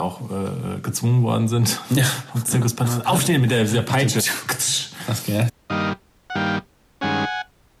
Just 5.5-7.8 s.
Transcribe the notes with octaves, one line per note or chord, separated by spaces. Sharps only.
G2 D#3 G3 A#3 D#5 F5
F#5
G2 D#3 G3 A#3 F5 G5
G2 D#3 G#3 C#4 F#5 G#5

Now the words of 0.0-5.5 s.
auch äh, gezwungen worden sind, Ja. vom Zirkuspanel, aufstehen mit der, dieser Peitsche. Krass, gell?